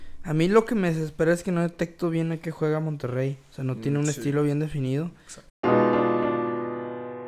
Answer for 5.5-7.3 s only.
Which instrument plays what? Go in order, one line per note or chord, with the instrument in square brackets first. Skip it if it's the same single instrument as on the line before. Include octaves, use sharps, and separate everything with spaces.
[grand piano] B2 G#3 B3 D#4 [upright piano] D4 F4
[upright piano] D4 F4
D4 F4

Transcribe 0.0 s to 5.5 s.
A mí lo que me desespera es que no detecto bien a qué juega Monterrey. O sea, no Mm, tiene un sí. estilo bien definido. Exacto.